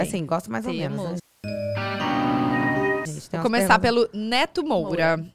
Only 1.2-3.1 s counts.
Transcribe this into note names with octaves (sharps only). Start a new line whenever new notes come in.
G#2 D5 D#5
G3 A#3 G4 F#6
C#2 B2 C#4 D4 G5 A#5 B5 D#6
D#5
G4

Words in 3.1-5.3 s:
gente? Tem Vou umas começar perguntas- pelo Neto Moura.